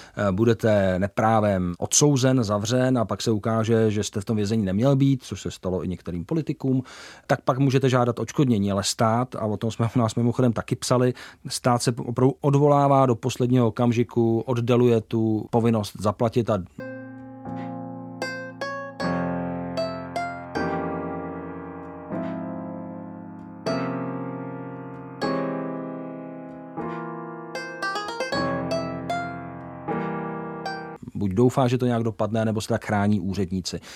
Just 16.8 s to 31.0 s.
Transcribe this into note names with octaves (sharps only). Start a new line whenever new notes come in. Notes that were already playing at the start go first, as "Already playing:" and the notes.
Already playing: A#2 C4 C5
A#2 F3 C4
C5
C#5
F2 C3 F3 C#5
E5
F5
F2 E3 A#3 C#4 G4 G5
G#2 F3 C4 E4
C3 F3 A#3 C#4 E5
E3 G#3 C4 G4 C#5
E3 A#3 F4
C5
G4
G#4
A#4
C5
F2 C3 E3 C#5
E5
F5
E3 G3 A#3
G5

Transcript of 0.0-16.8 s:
e, budete neprávem odsouzen, zavřen a pak se ukáže, že jste v tom vězení neměl být, což se stalo i některým politikům, tak pak můžete žádat očkodnění, ale stát, a o tom jsme nás mimochodem taky psali, stát se opravdu odvolává do posledního okamžiku, oddaluje tu povinnost zaplatit a